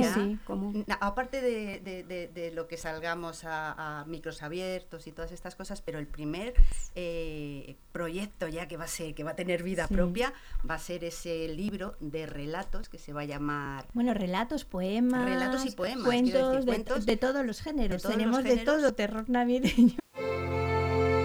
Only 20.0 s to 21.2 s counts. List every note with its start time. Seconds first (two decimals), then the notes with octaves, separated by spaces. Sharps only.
20.17 F2 C3 F3 A4 C5
20.50 A4 C5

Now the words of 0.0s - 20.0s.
ya, Sí, ¿cómo? Na- Aparte de, de- de- de lo que salgamos a, a micros abiertos y todas estas cosas, pero el primer eh, proyecto ya que va a ser, que va a tener vida Sí. propia, va a ser ese libro de relatos que se va a llamar Bueno, relatos, poemas, Relatos y poemas, cuentos, decir, de, cuentos de todos los géneros. todos los Tenemos de todo, terror navideño.